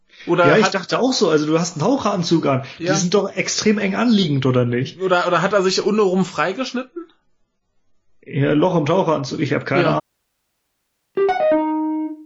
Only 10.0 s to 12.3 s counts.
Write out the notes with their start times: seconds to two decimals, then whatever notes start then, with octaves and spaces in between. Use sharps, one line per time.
11.17 G4
11.29 F#5
11.40 D#5
11.51 D#4